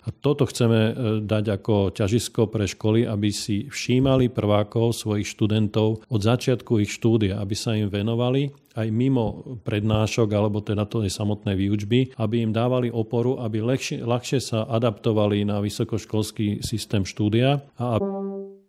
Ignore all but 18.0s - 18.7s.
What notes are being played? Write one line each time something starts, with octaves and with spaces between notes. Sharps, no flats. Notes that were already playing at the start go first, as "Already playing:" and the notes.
Already playing: G3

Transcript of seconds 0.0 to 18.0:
A toto chceme e, dať ako ťažisko pre školy, aby si všímali prvákov svojich študentov od začiatku ich štúdia, aby sa im venovali aj mimo prednášok alebo teda tej samotnej výučby, aby im dávali oporu, aby ľahšie, ľahšie sa adaptovali na vysokoškolský systém štúdia a